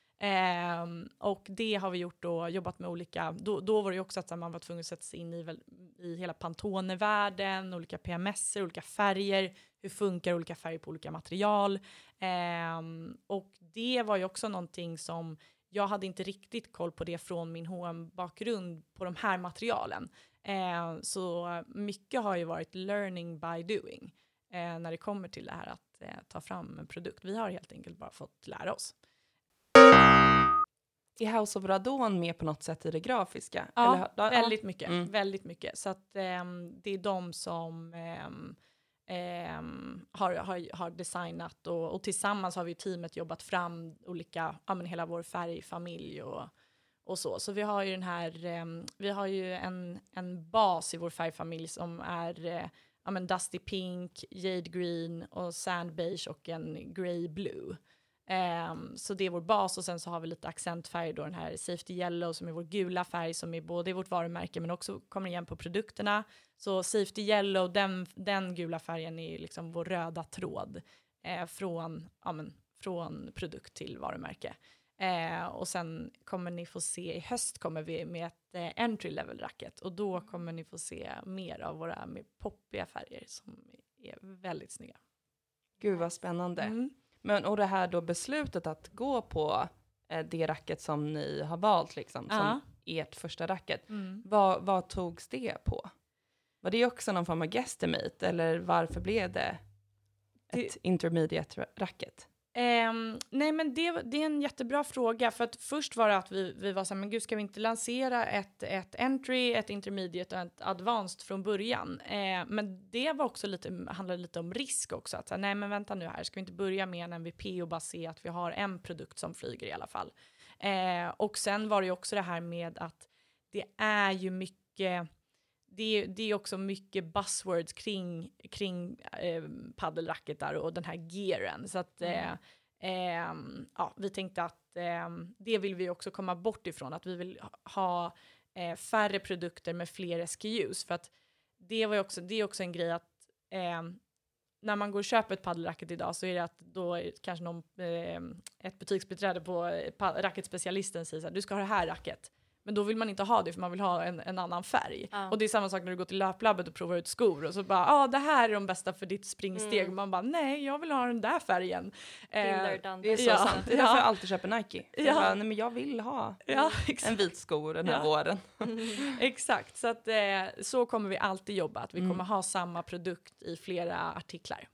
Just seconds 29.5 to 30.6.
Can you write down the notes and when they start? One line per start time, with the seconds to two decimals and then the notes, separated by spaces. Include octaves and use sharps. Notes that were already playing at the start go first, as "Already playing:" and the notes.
29.75 C4 A#4 C#5 D#6
29.92 C2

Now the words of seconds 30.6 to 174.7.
Är House of Radon med på något sätt i det grafiska? Ja, Eller, väldigt mycket. Mm. Väldigt mycket. Så att um, det är de som um, har, har, har designat och, och, tillsammans har vi teamet jobbat fram olika, ja men hela vår färgfamilj och, och så. Så vi har ju den här, eh, vi har ju en, en bas i vår färgfamilj som är eh, ja men Dusty Pink, Jade Green och Sand Beige och en Grey Blue. Um, så det är vår bas och sen så har vi lite accentfärg då den här Safety Yellow som är vår gula färg som är både i vårt varumärke men också kommer igen på produkterna. Så Safety Yellow, den, den gula färgen är liksom vår röda tråd eh, från, ja, men, från produkt till varumärke. Eh, och sen kommer ni få se, i höst kommer vi med ett eh, entry level racket och då kommer ni få se mer av våra mer poppiga färger som är väldigt snygga. Gud vad spännande. Mm. Men och det här då beslutet att gå på eh, det racket som ni har valt liksom, som uh ert första racket. Mm. Vad, vad togs det på? Var det också någon form av guesstimate eller varför blev det ett det, intermediate racket? Um, nej men det, det, är en jättebra fråga för att först var det att vi, vi var så här, men gud ska vi inte lansera ett, ett entry, ett intermediate och ett advanced från början? Uh, men det var också lite, handlade lite om risk också, att här, nej men vänta nu här, ska vi inte börja med en MVP och bara se att vi har en produkt som flyger i alla fall? Uh, och sen var det ju också det här med att det är ju mycket det är, det är också mycket buzzwords kring, kring eh, paddelracketar och den här gearen. Så att mm. eh, ja, vi tänkte att eh, det vill vi också komma bort ifrån, att vi vill ha eh, färre produkter med fler SKUs. För att det, var också, det är också en grej att ehm, när man går och köper ett paddelracket idag så är det att då kanske någon, eh, ett butiksbiträde på eh, racketspecialisten säger så här, du ska ha det här racket. Men då vill man inte ha det för man vill ha en, en annan färg. Ja. Och det är samma sak när du går till löplabbet och provar ut skor och så bara, ja ah, det här är de bästa för ditt springsteg. Mm. Man bara, nej jag vill ha den där färgen. Eh, det är så ja, sant. Det är därför jag alltid köper Nike. Ja. Jag bara, nej men jag vill ha ja, en vit sko den här ja. våren. exakt, så att eh, så kommer vi alltid jobba, att vi mm. kommer ha samma produkt i flera artiklar.